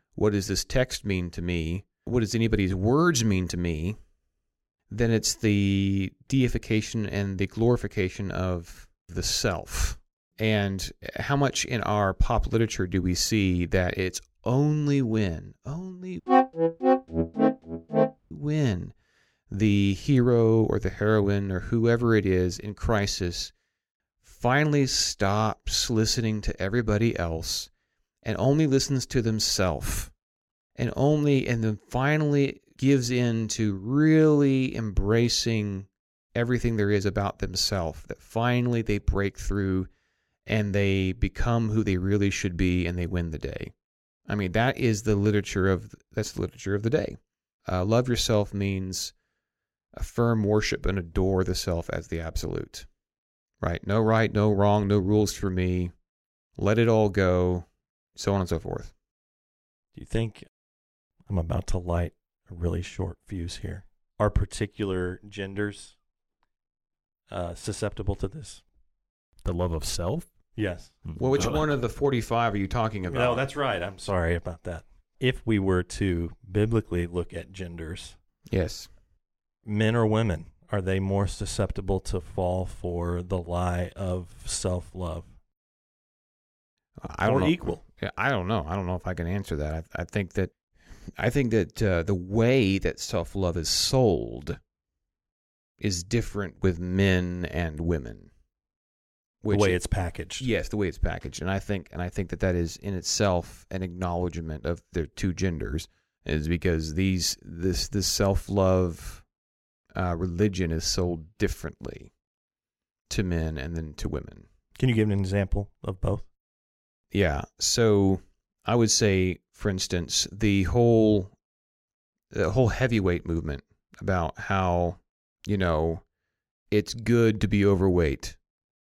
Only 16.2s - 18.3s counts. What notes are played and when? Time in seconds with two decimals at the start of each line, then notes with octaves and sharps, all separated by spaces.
16.29 C4 F#4
16.56 E3
16.83 C4 F#4
17.10 E2
17.36 D#3 A3 C4
17.64 E2
17.91 D#3 A3 C4